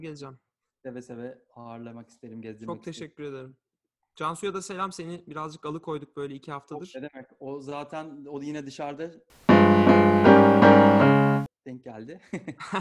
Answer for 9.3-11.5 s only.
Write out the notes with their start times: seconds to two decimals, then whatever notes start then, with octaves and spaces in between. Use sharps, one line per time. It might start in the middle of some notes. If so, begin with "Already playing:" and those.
9.49 G2 F3 G#3
9.87 G2 F3 G#3
10.24 G#2 G3 C#4 G4 A#4
10.62 G#2 G3 C#4 G4 A#4
10.99 C#3 G#3 C#4